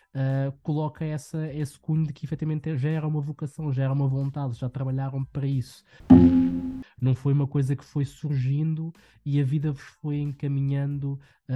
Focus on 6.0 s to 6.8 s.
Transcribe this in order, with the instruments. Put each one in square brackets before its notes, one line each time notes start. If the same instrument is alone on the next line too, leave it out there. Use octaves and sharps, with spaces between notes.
[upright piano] F2 [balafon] C4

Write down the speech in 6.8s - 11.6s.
Não foi uma coisa que foi surgindo e a vida vos foi encaminhando